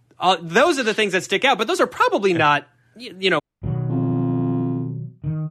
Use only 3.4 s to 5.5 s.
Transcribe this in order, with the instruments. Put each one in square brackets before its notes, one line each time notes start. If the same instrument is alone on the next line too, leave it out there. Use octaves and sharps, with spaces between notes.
[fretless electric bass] B2 D#3 F#3
[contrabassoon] F2
[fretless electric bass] D#3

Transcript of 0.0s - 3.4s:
uh, those are the things that stick out, but those are probably not you know